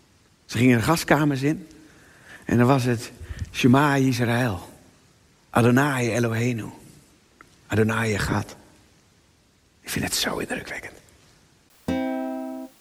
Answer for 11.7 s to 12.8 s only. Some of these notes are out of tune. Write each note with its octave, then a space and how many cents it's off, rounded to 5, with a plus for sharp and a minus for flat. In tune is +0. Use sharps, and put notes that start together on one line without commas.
C4 +0 E4 -35